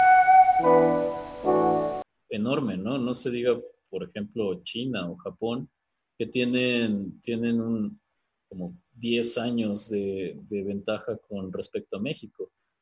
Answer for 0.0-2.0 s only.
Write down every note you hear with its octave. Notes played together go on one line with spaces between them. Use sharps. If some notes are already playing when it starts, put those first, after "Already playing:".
Already playing: F#5
E3 B3 D4 B4
A2 E3 D4 F#4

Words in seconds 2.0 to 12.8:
enorme, ¿no? No se diga, por ejemplo, China o Japón, que tienen, tienen un, como 10 años de, ventaja con respecto a México.